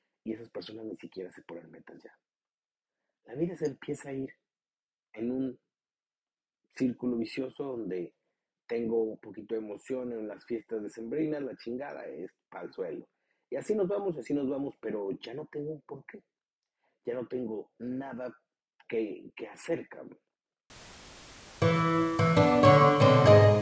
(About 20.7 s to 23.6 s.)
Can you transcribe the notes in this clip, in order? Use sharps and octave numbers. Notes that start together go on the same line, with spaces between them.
E3
E3
B3 D4
D3 C#5
B2 D3 C4
G#2 G#4 D#5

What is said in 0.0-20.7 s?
y esas personas ni siquiera se ponen metas ya. La vida se empieza a ir en un círculo vicioso donde tengo un poquito de emoción en las fiestas de Sembrina, la chingada es para el suelo. Y así nos vamos, así nos vamos, pero ya no tengo un porqué. Ya no tengo nada que, que hacer, cabrón.